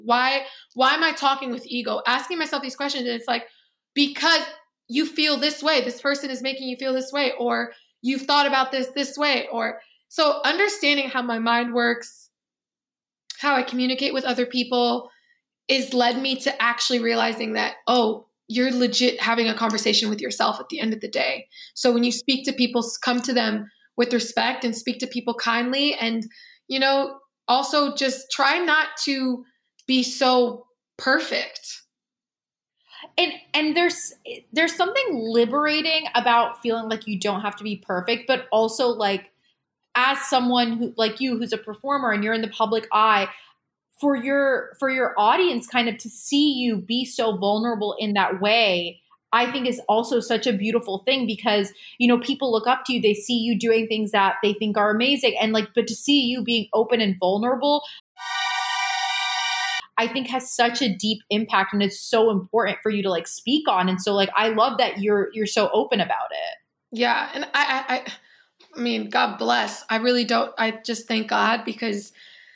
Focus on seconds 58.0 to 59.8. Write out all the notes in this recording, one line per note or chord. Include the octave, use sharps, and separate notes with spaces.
F#5 G5 A#5 B5 D6 A#6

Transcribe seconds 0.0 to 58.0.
Why, why am I talking with ego? Asking myself these questions. And it's like, because you feel this way, this person is making you feel this way, or you've thought about this this way, or so understanding how my mind works, how I communicate with other people is led me to actually realizing that, oh, you're legit having a conversation with yourself at the end of the day. So when you speak to people, come to them with respect and speak to people kindly. And, you know, also just try not to be so perfect. And and there's there's something liberating about feeling like you don't have to be perfect, but also like as someone who like you who's a performer and you're in the public eye, for your for your audience kind of to see you be so vulnerable in that way I think is also such a beautiful thing because you know people look up to you they see you doing things that they think are amazing and like but to see you being open and vulnerable